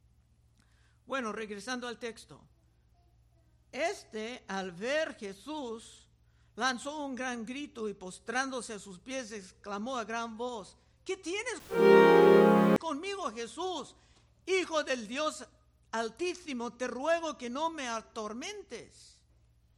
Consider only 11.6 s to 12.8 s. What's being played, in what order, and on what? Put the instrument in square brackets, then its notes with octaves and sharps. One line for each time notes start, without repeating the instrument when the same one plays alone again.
[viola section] F3 G#3 C#4 G4 A#4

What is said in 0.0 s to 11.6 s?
Bueno, regresando al texto. Este, al ver Jesús, lanzó un gran grito y postrándose a sus pies exclamó a gran voz, ¿qué tienes